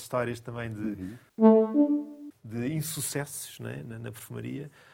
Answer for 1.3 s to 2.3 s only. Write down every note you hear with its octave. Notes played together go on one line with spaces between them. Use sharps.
A3
D4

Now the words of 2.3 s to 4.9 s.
de insucessos né, na, na perfumaria,